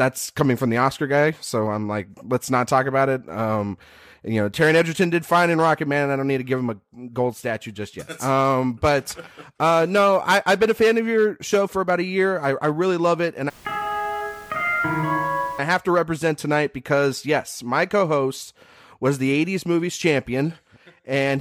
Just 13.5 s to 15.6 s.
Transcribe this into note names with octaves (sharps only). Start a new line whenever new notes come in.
G#4 E5
D#5 F5
D#3 E4
C#5 B5 C#6